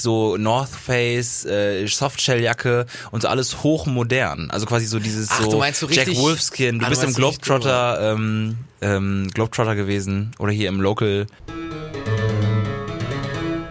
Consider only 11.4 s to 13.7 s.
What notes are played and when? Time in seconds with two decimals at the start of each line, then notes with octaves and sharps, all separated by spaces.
11.48 E3
11.71 D#3
11.94 C#3
12.06 A2
12.17 A2
12.29 G#2
12.42 A2
12.65 C#3
12.88 E3
13.00 B2
13.11 C#3
13.23 C#3
13.34 E3